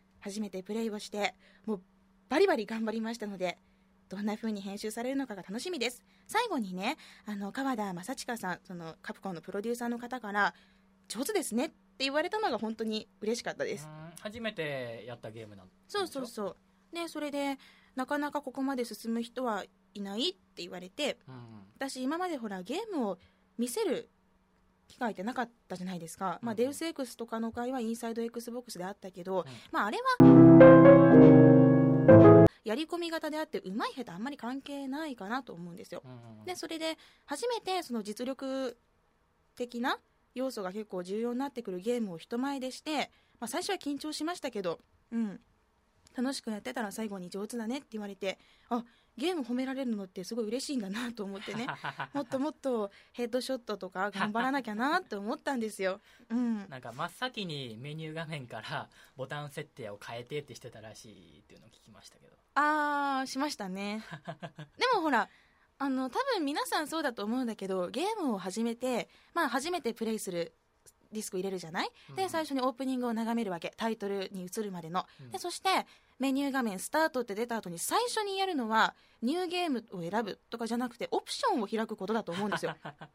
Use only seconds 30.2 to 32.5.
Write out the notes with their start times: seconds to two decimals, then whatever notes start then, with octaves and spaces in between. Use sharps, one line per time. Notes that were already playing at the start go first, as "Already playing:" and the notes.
Already playing: C3 E3
30.36 E4
30.60 C5
30.85 C#5
31.10 C3 D#3
32.08 A2 E3 C5
32.24 G#4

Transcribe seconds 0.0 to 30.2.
初めてプレイをして、もうバリバリ頑張りましたので、どんな風に編集されるのかが楽しみです。最後にね、あの、川田将央さん、そのカプコンのプロデューサーの方から、上手ですねって言われたのが本当に嬉しかったです。うん初めてやったゲームなんそうそうそう。で、それで、なかなかここまで進む人はいないって言われて、うんうん私今までほらゲームを見せる機会ってなかったじゃないですか。まあ、うんデウス X とかの回はインサイド XBOX であったけど、まあ、あれは